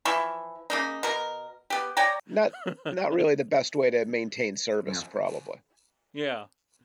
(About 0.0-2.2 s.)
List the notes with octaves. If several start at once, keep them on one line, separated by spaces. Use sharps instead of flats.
E3 F3 E4 C#6
C#3 A#3 D#4
B2 A#4
B3 G4
C#5 D5 G5 A#5